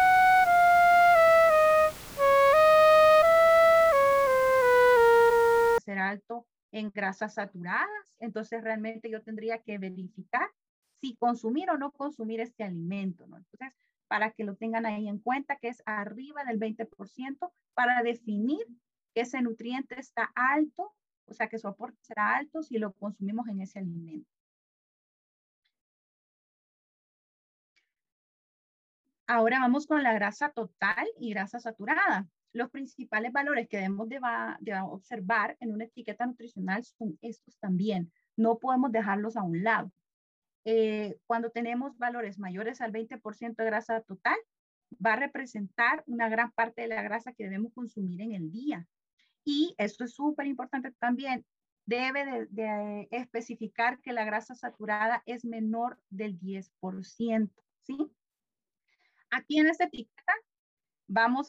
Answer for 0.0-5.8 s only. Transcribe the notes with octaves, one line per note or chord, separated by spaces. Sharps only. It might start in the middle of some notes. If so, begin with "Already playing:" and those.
Already playing: F#5
F5
E5
D#5
C#5
D#5
E5
C#5
C5
B4
A#4
A#4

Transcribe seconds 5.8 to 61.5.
ser alto en grasas saturadas, entonces realmente yo tendría que verificar si consumir o no consumir este alimento, ¿no? Entonces, para que lo tengan ahí en cuenta, que es arriba del 20%, para definir que ese nutriente está alto, o sea, que su aporte será alto si lo consumimos en ese alimento. Ahora vamos con la grasa total y grasa saturada. Los principales valores que debemos de, observar en una etiqueta nutricional son estos también. No podemos dejarlos a un lado. Eh, cuando tenemos valores mayores al 20% de grasa total, va a representar una gran parte de la grasa que debemos consumir en el día. Y esto es súper importante también, debe de, especificar que la grasa saturada es menor del 10%, ¿sí? Aquí en esta etiqueta vamos